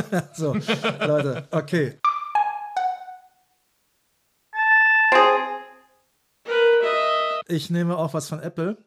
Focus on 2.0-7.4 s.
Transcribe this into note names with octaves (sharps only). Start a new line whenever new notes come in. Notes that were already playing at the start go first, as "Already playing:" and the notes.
D6
G#5
F#5
A5
C4 G#4
A#4 B4
D#5 E5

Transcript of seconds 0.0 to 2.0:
so, Leute, okay.